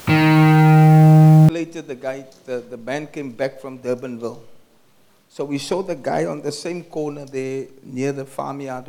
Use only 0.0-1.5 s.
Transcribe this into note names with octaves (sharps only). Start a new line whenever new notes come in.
D#3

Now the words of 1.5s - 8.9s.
later the guy the, the band came back from Durbanville. So we saw the guy on the same corner there near the farmyard